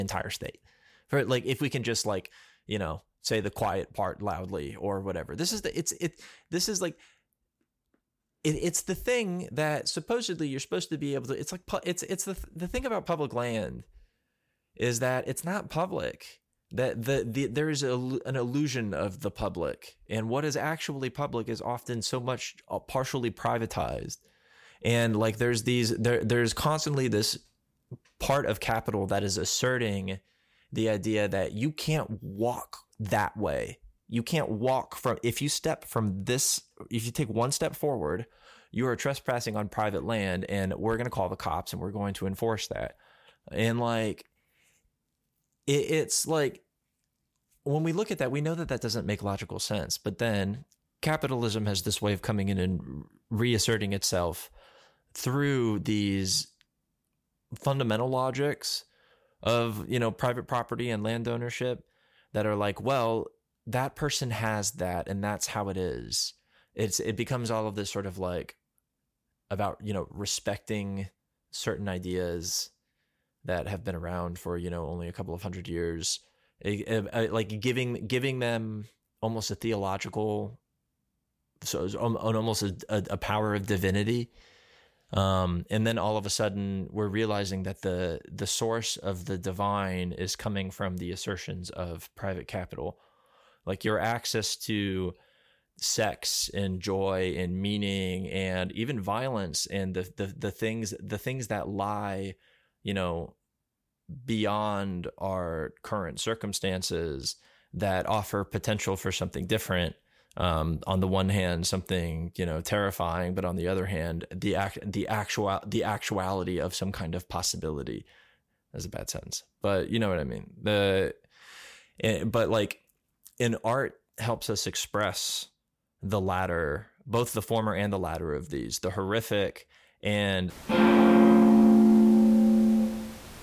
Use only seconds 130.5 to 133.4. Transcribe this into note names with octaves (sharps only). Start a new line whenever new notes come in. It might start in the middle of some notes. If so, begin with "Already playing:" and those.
A3 C4 C#4 F4 G4